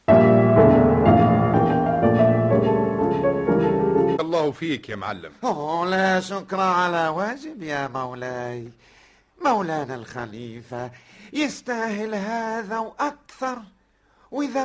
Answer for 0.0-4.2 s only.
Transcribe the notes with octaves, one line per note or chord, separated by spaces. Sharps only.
A#1 A#2 G3 E5
E1 E2 D3 A3
A#1 A2 E3 F5
E2 E3 A#3 G5
G5
F5
A#1 A#2 A3 D5
E5
D2 C#3 G3 A#3 C#5
A4
A4
C#2 C#3 F3 A4
C#5
C#2 C#3 E3 G3 A#4
A4
G4
C#3 F3 A4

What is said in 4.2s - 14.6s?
الله فيك يا معلم. أوه لا شكر على واجب يا مولاي. مولانا الخليفة يستاهل هذا وأكثر. وإذا